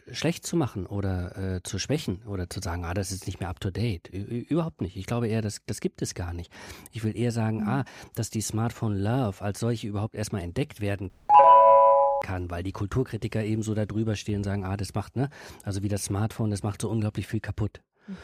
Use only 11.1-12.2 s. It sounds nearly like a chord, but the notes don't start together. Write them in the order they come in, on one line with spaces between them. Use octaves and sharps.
G#5 B5 C#5 E5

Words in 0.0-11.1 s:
schlecht zu machen oder äh, zu schwächen oder zu sagen, ah, das ist nicht mehr up to date. Ü überhaupt nicht. Ich glaube eher, das, das gibt es gar nicht. Ich will eher sagen, ah, dass die Smartphone Love als solche überhaupt erstmal entdeckt werden